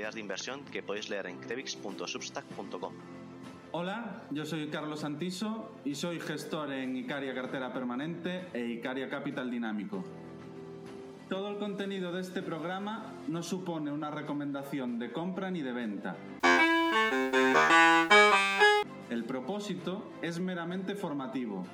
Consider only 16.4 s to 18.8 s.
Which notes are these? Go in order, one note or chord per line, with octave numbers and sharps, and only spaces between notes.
F2
E4
A3
C3
C3
D#2
E3
G#3
G3
G#4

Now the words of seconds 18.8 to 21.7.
El propósito es meramente formativo.